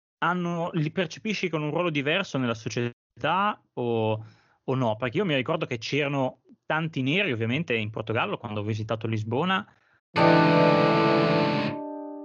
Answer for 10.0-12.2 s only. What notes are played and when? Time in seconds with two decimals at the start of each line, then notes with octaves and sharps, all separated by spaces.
10.16 C#2 A2 D3 E3 D4 G4 D#5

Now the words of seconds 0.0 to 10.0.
hanno, li percepisci con un ruolo diverso nella società o, o no? Perché io mi ricordo che c'erano tanti neri ovviamente in Portogallo quando ho visitato Lisbona,